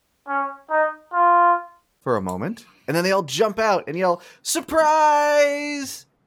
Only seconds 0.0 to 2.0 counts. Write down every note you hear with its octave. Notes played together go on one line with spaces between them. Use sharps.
C#4
D#4
F4